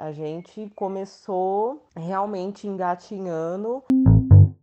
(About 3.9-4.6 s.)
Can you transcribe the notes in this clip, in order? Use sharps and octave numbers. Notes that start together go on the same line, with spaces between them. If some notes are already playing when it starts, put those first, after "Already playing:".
Already playing: C4
A1
G2 D3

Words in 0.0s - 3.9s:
A gente começou realmente engatinhando.